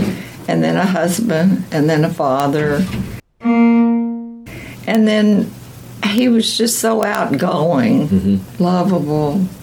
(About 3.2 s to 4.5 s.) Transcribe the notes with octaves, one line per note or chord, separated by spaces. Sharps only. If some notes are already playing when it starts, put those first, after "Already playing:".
A#3